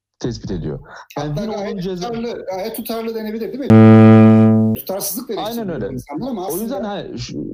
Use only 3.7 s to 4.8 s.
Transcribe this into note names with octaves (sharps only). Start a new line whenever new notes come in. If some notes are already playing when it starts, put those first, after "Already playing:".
Already playing: A2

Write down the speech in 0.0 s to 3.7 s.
tespit ediyor. Yani Hatta gayet, ceza... tutarlı, gayet tutarlı denebilir değil mi?